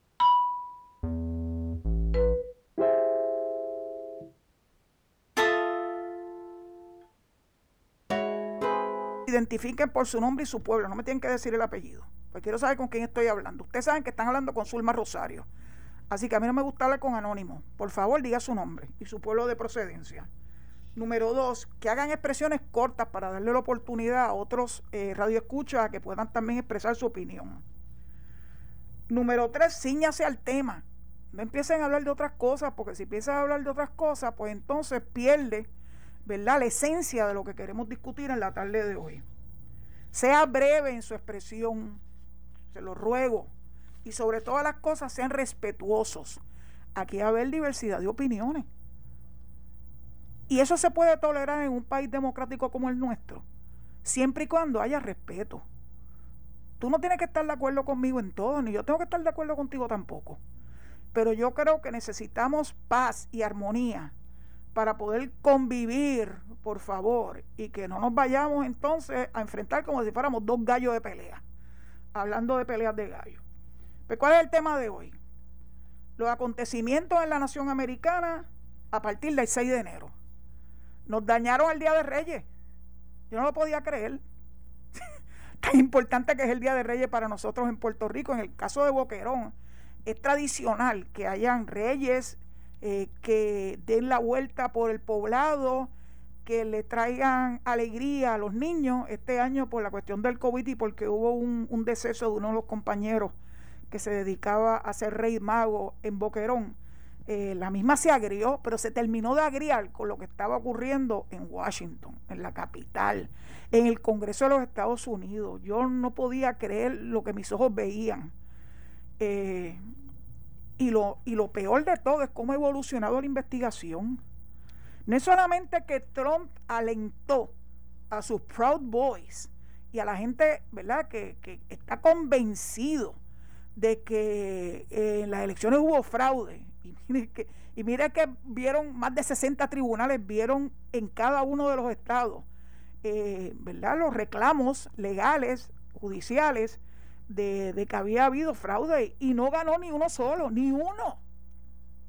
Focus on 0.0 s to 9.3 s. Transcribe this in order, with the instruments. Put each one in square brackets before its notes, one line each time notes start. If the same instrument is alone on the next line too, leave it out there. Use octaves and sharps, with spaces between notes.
[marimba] B5
[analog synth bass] E2
A1
[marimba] B4
[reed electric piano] E4 G4 G#4 C5 E5
[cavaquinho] F4 A4 E5 D#6
[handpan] G#3 [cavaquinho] E4 F#4 [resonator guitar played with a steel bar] C#5
[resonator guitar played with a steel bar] C4 B4 [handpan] G#4